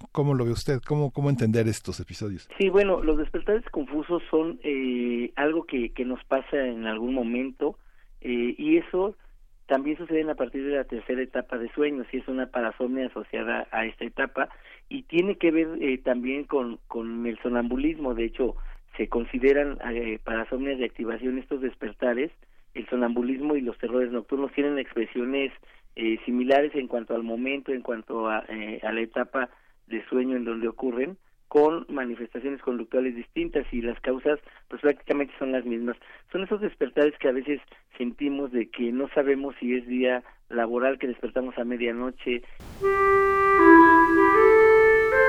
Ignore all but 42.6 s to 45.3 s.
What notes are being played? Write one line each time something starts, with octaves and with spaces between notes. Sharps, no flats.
G4
E4
E4
G4
A4
C5